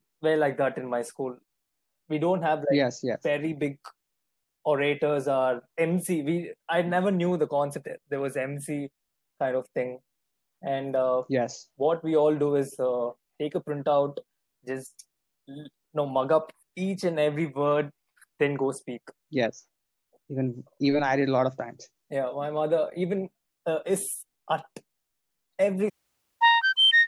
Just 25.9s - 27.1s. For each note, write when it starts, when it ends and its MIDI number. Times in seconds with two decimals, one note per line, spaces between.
26.41 26.61 82
26.63 26.72 91
26.77 26.90 103
26.93 27.02 94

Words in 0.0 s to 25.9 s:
were like that in my school. We don't have like Yes. Yes. very big orators or MC. We I never knew the concept. There was MC kind of thing, and uh, Yes. what we all do is uh, take a printout, just you know, mug up each and every word, then go speak. Yes. Even even I did a lot of times. Yeah, my mother even uh, is at every